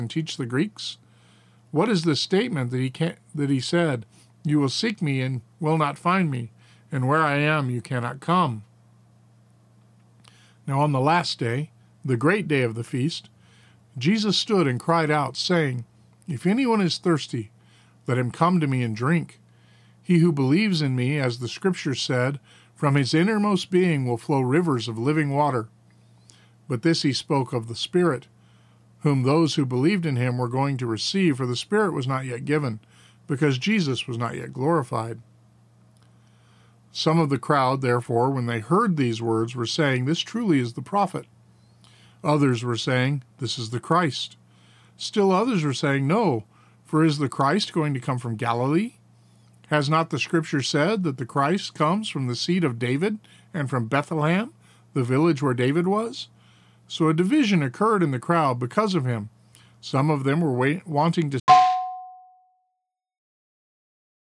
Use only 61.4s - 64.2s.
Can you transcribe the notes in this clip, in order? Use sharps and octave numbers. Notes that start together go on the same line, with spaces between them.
F#5 C6